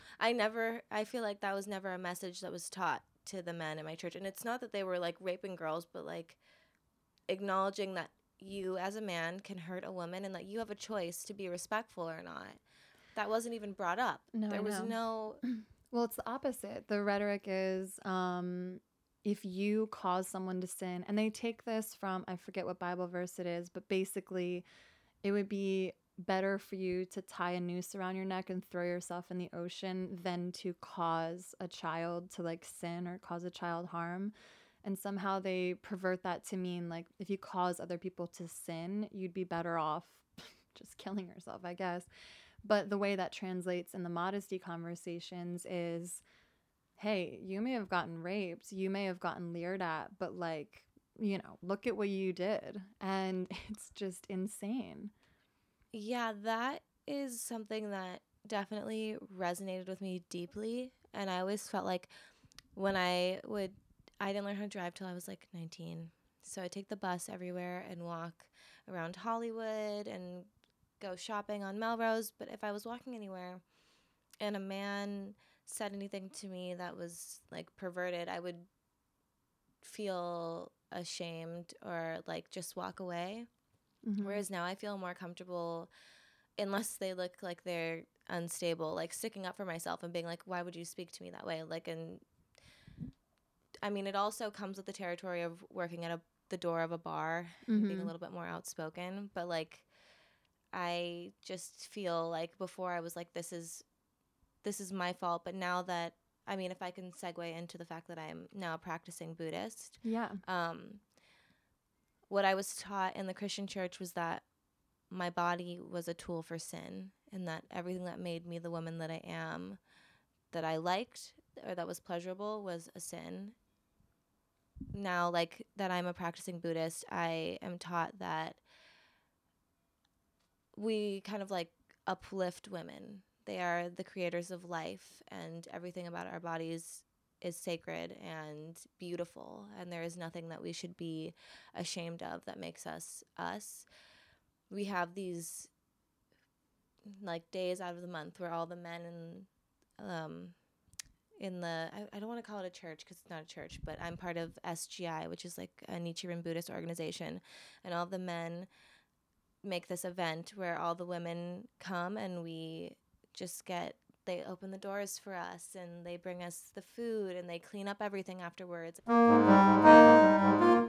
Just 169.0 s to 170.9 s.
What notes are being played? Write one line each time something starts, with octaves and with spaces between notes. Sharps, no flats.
A#3
G#2
G3
G#2
A#3 D#4
G#2
G3
G#2
A#3 F4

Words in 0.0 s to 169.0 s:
I never, I feel like that was never a message that was taught to the men in my church. And it's not that they were like raping girls, but like acknowledging that you as a man can hurt a woman and that you have a choice to be respectful or not. That wasn't even brought up. No, there was no. Well, it's the opposite. The rhetoric is um, if you cause someone to sin, and they take this from, I forget what Bible verse it is, but basically, it would be better for you to tie a noose around your neck and throw yourself in the ocean than to cause a child to like sin or cause a child harm. And somehow they pervert that to mean like if you cause other people to sin, you'd be better off just killing yourself, I guess. But the way that translates in the modesty conversations is hey, you may have gotten raped, you may have gotten leered at, but like, you know, look at what you did. And it's just insane. Yeah, that is something that definitely resonated with me deeply. And I always felt like when I would, I didn't learn how to drive till I was like 19. So I take the bus everywhere and walk around Hollywood and go shopping on Melrose, but if I was walking anywhere and a man said anything to me that was like perverted, I would feel ashamed or like just walk away. Mm-hmm. Whereas now I feel more comfortable unless they look like they're unstable, like sticking up for myself and being like, why would you speak to me that way? Like, and I mean, it also comes with the territory of working at a, the door of a bar, mm-hmm. being a little bit more outspoken, but like, I just feel like before I was like this is this is my fault, but now that I mean if I can segue into the fact that I'm now a practicing Buddhist. Yeah. Um what I was taught in the Christian church was that my body was a tool for sin and that everything that made me the woman that I am that I liked or that was pleasurable was a sin. Now like that I'm a practicing Buddhist, I am taught that we kind of like uplift women. They are the creators of life, and everything about our bodies is sacred and beautiful, and there is nothing that we should be ashamed of that makes us us. We have these like days out of the month where all the men in um in the I, I don't want to call it a church because it's not a church, but I'm part of SGI, which is like a Nichiren Buddhist organization, and all the men make this event where all the women come and we just get they open the doors for us and they bring us the food and they clean up everything afterwards.